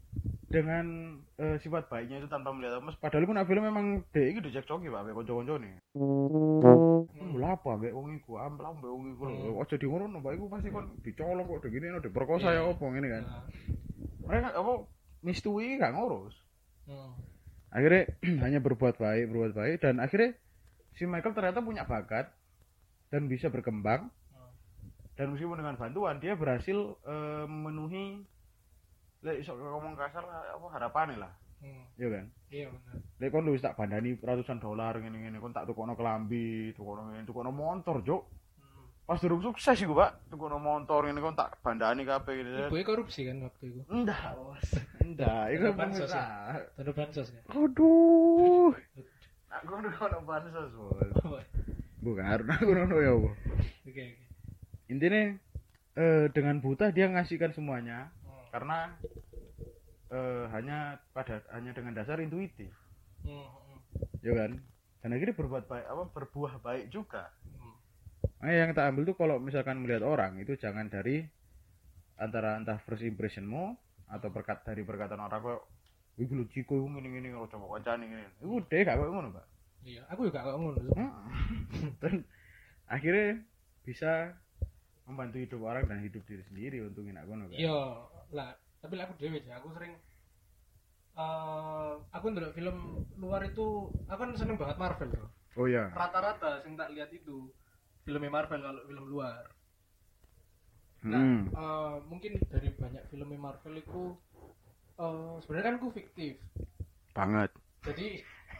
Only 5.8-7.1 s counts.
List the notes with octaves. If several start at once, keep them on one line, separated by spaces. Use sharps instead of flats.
C#3
D#3
B2 E3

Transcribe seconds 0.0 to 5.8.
dengan eh, sifat baiknya itu tanpa melihat mas padahal pun film memang dek iki dicekcoki Pak mbek kanca-kancane.